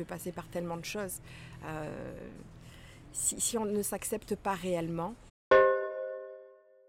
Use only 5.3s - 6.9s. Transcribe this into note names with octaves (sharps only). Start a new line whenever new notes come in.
G4 C5 D#5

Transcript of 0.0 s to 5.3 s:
passer par tellement de choses. Euh, si, si on ne s'accepte pas réellement,